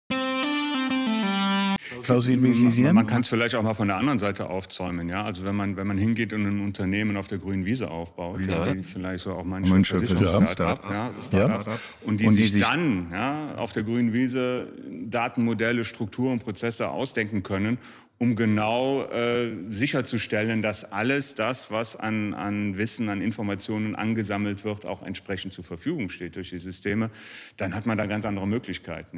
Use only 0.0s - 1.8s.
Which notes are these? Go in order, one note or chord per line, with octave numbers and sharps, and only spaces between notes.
C4
D4
C4
C4
A3
G3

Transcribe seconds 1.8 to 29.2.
plausibilisieren? Man kann es vielleicht auch mal von der anderen Seite aufzäumen, ja. Also wenn man, wenn man hingeht und ein Unternehmen auf der grünen Wiese aufbaut, ja. Ja, wie vielleicht so auch manche, Versicherungs-Startup, ja, Startup, ja. und die und die sich, sich dann ja, auf der grünen Wiese Datenmodelle, Strukturen, Prozesse ausdenken können um genau äh, sicherzustellen, dass alles das, was an, an Wissen, an Informationen angesammelt wird, auch entsprechend zur Verfügung steht durch die Systeme, dann hat man da ganz andere Möglichkeiten.